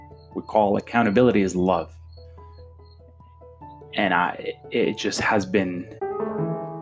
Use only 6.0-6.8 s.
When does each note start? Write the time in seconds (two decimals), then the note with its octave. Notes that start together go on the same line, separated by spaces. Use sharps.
6.01 G4
6.11 G#4
6.20 A3
6.29 G#3
6.38 E3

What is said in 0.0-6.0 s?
We call accountability is love. And I it just has been